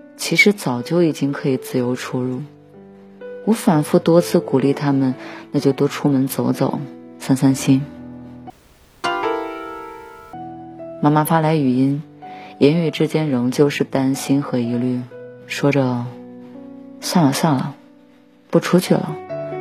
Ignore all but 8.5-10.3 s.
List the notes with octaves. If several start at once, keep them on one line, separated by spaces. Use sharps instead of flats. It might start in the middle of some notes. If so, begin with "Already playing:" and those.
F4 G4 B4 F5
E4 A4 A#4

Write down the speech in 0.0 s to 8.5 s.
其实早就已经可以自由出入。我反复多次鼓励他们，那就多出门走走，散散心。